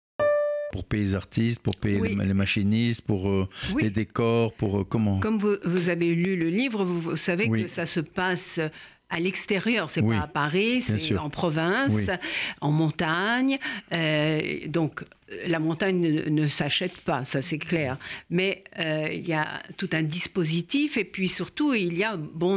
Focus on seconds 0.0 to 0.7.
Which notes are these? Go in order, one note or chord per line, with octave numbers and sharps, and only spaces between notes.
D5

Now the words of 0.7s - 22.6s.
Pour payer les artistes, pour payer Oui. les, les machinistes, pour euh, Oui. les décors, pour euh, comment? Comme vous, vous avez lu le livre, vous, vous savez Oui. que ça se passe à l'extérieur, c'est pas à Paris, c'est en province, en montagne. Euh, donc la montagne ne, ne s'achète pas, ça c'est clair. Mais euh, il y a tout un dispositif et puis surtout il y a bon